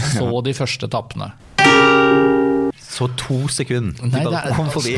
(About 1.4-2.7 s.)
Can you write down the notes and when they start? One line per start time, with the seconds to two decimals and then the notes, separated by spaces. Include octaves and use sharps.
1.58 G4
1.64 C#3 A#4
2.11 C#3